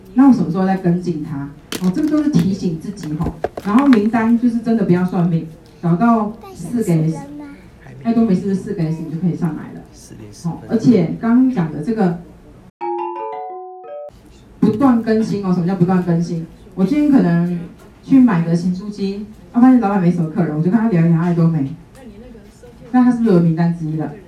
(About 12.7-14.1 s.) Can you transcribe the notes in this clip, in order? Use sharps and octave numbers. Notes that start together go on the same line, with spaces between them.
F4 G#5 A#5
A5 B5
A4 C#5 A5 B5
F#5
F#4
A#4 D5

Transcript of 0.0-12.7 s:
那我什么时候再跟进他。哦，这个都是提醒自己哈。然后名单就是真的不要算命，找到四个 S，爱多美是四个 S，你就可以上来了。哦，而且刚刚讲的这个